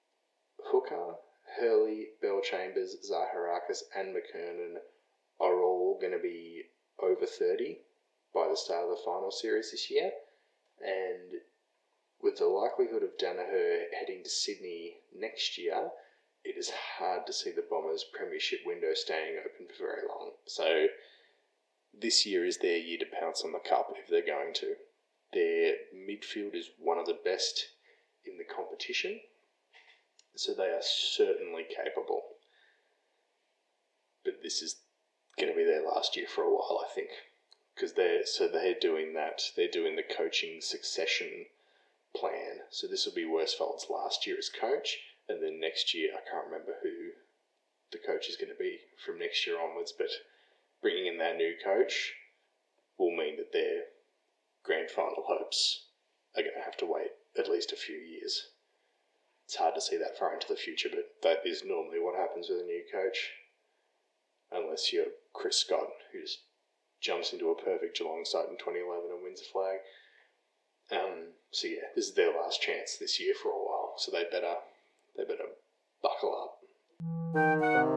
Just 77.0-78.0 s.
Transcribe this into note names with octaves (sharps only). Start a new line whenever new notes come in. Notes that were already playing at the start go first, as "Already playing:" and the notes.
Already playing: E3
D#3 G5
F#5
C3